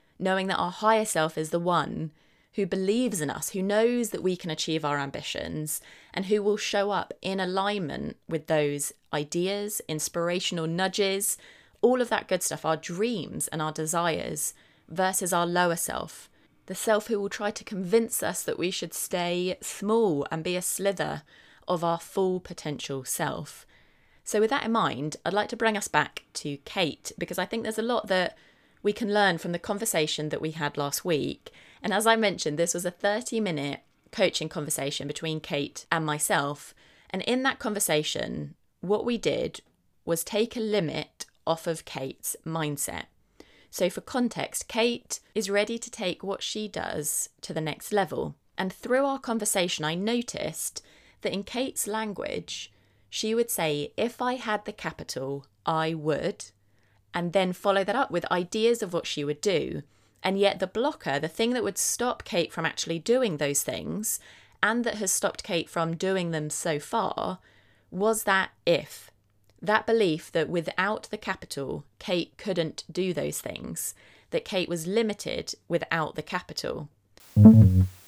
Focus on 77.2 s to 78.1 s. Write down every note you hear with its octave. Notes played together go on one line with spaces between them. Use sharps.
G#2
A3
A2
F#2